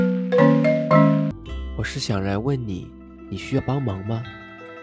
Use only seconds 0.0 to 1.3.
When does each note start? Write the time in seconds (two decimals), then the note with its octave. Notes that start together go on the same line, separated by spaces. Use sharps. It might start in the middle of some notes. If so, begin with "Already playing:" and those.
Already playing: F#3 B3 B4
0.32 B4
0.38 D#3 A#3 C#4 C#5
0.64 D#5
0.91 D#3 G#3 C#4 D#5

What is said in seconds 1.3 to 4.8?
：“我是想来问你，你需要帮忙吗？”